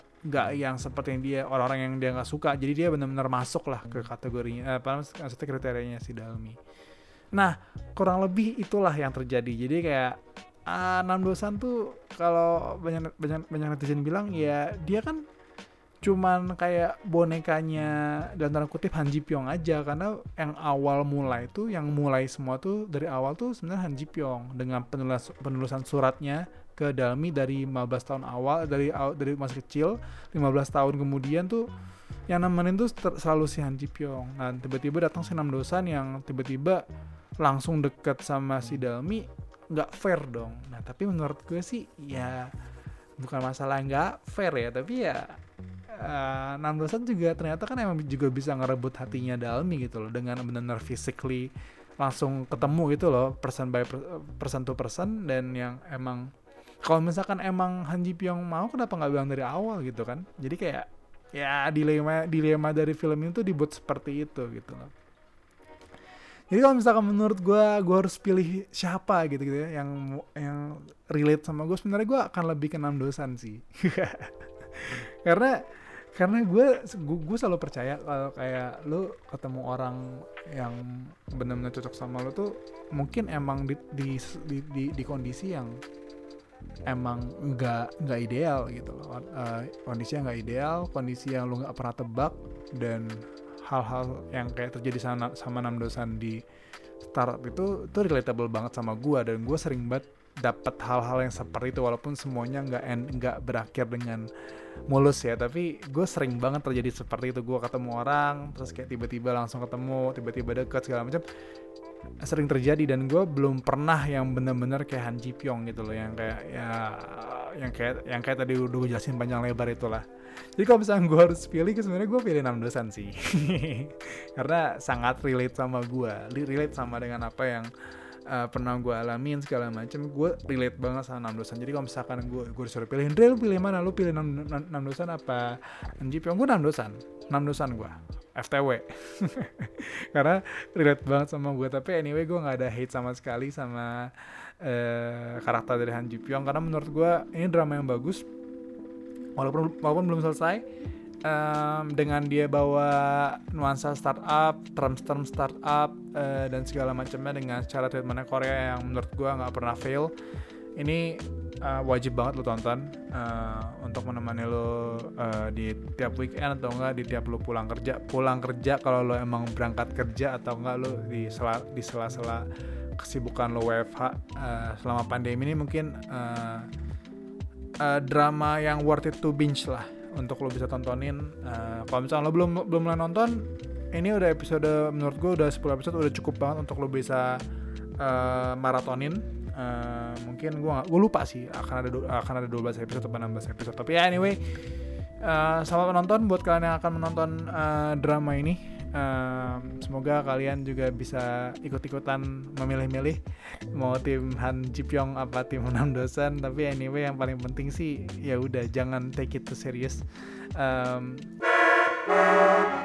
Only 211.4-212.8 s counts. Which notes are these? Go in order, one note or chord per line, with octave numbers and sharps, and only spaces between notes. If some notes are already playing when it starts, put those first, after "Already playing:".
E4 F4 A#4 B4 C#5
F#3 G3 E4 F#4 G#4
E2 F#3 C#4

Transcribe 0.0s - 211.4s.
nggak yang seperti yang dia orang-orang yang dia nggak suka. Jadi dia benar-benar masuk lah ke kategorinya apa maksudnya kriterianya si Dalmi. Nah kurang lebih itulah yang terjadi. Jadi kayak enam dosan tuh kalau banyak banyak banyak netizen bilang ya dia kan cuman kayak bonekanya dan tanda kutip Han Ji Pyong aja. Karena yang awal mulai tuh yang mulai semua tuh dari awal tuh sebenarnya Han Ji Pyong. Dengan penulis, penulisan suratnya ke Dalmi dari 15 tahun awal dari dari masih kecil 15 tahun kemudian tuh yang nemenin tuh selalu si Han Ji Pyong. Nah tiba-tiba datang si Nam Dosan yang tiba-tiba langsung deket sama si Dalmi nggak fair dong. Nah tapi menurut gue sih ya bukan masalah nggak fair ya tapi ya uh, Namdosan juga ternyata kan emang juga bisa ngerebut hatinya Dalmi gitu loh dengan benar-benar physically langsung ketemu gitu loh person by person to person dan yang emang kalau misalkan emang Han Ji Pyong mau kenapa nggak bilang dari awal gitu kan? Jadi kayak ya dilema dilema dari film itu dibuat seperti itu gitu loh jadi kalau misalkan menurut gue gue harus pilih siapa gitu gitu ya yang yang relate sama gue sebenarnya gue akan lebih ke Namdosan sih. Karena karena gue gue selalu percaya kalau kayak lu ketemu orang yang benar-benar cocok sama lu tuh mungkin emang di di di, di, di kondisi yang emang nggak nggak ideal gitu loh. Uh, kondisi yang nggak ideal kondisi yang lu nggak pernah tebak dan hal-hal yang kayak terjadi sama sama enam dosan di startup itu itu relatable banget sama gue dan gue sering banget dapat hal-hal yang seperti itu walaupun semuanya nggak nggak berakhir dengan mulus ya. Tapi gue sering banget terjadi seperti itu. Gue ketemu orang terus kayak tiba-tiba langsung ketemu tiba-tiba deket segala macam sering terjadi dan gue belum pernah yang bener-bener kayak Han Ji Pyong gitu loh yang kayak ya yang kayak yang kayak tadi udah gue jelasin panjang lebar itulah. Jadi kalau misalnya gue harus pilih sebenarnya gue pilih enam dosan sih. Karena sangat relate sama gue relate sama dengan apa yang uh, pernah gue alamin segala macam gue relate banget sama enam dosan jadi kalau misalkan gue gue disuruh pilih Andre lu pilih mana? Lu pilih enam dosan apa? NGP gue enam dosan enam dosan gue FTW karena relate banget sama gue tapi anyway gue nggak ada hate sama sekali sama uh, karakter dari Han Ji Pyong. Karena menurut gue ini drama yang bagus. Walaupun walaupun belum selesai um, dengan dia bawa nuansa startup, term-term startup uh, dan segala macamnya dengan cara treatmentnya Korea yang menurut gue nggak pernah fail. Ini uh, wajib banget lo tonton uh, untuk menemani lo uh, di tiap weekend atau enggak di tiap lo pulang kerja. Pulang kerja kalau lo emang berangkat kerja atau enggak lo di sela di sela-sela kesibukan lo WFH uh, selama pandemi ini mungkin uh, uh, drama yang worth it to binge lah untuk lo bisa tontonin. Uh, kalau misalnya lo belum belum mulai nonton, ini udah episode menurut gue udah 10 episode udah cukup banget untuk lo bisa uh, maratonin. Uh, mungkin gue gue lupa sih akan ada akan ada 12 episode atau 16 episode. Tapi ya anyway, uh, selamat menonton buat kalian yang akan menonton uh, drama ini. Um, semoga kalian juga bisa ikut-ikutan memilih-milih mau tim Han Ji Pyong apa tim Nam Dosan tapi anyway yang paling penting sih ya udah jangan take it too serious. Um,